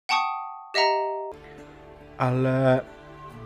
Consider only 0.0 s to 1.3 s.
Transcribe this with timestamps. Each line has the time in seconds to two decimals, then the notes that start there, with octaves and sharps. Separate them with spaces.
0.09 F#5 G5 A5 C#6 D#6
0.74 G4 D#5 E5 F#5 A#5